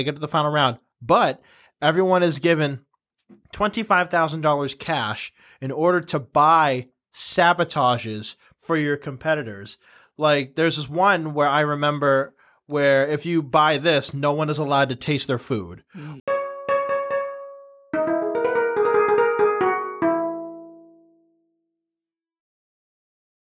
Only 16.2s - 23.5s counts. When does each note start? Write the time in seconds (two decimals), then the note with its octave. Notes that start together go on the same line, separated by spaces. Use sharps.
16.28 C#5
16.69 C#5
16.89 C#5
17.11 C#5
17.94 D#4
18.07 E4
18.22 G#4
18.35 A#4
18.45 B4
18.55 A#4
18.76 G#4
18.85 A#4
18.94 G#4
19.08 G#4
19.18 A#4
19.39 G#4
19.61 F#4
20.02 E4